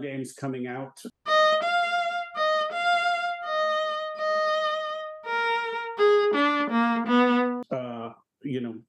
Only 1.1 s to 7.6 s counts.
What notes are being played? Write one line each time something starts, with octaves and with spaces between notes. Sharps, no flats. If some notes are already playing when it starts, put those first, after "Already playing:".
D#5
F5
D#5
F5
D#5
D#5
A#4
G#4
D4
A#3
B3